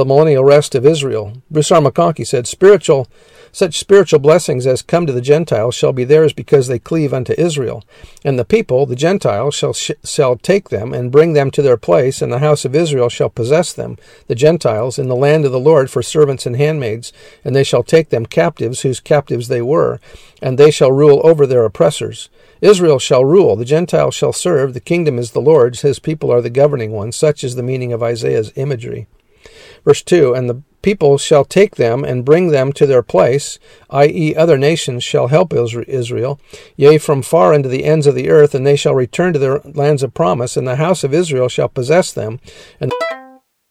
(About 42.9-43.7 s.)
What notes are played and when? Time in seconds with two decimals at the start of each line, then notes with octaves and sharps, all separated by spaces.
42.91 B4
43.01 E5
43.10 C4